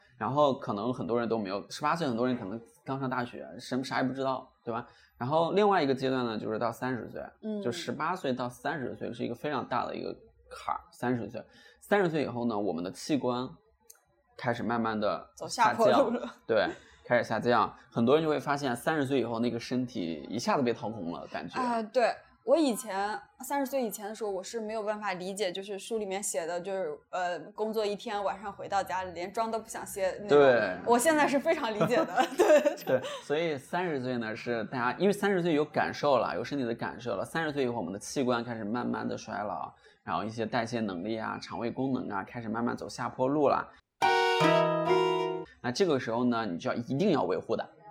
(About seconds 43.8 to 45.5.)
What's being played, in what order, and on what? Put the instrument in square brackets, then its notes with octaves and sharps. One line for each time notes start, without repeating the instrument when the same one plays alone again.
[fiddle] F#4 A#4 [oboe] F#5 [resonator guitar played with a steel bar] G5 [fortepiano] A#5
[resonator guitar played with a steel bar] E3 E4 [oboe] D#5
[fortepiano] F4 F#4 F5 [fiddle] A#4 [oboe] B5